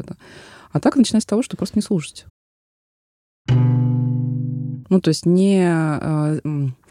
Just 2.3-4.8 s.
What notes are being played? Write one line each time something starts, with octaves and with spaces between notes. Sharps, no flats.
B2 D3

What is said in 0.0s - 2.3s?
это. А так начинать с того, что просто не слушать.